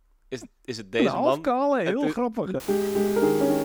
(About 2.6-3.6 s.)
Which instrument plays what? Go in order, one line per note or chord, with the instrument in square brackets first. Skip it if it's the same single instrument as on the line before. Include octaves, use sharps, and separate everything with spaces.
[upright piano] G#3 G4
G#3 G4
A#4
D#3 G#4
C#4
D#3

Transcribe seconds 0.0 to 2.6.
is, is het deze man? Kale, heel toen, grappig.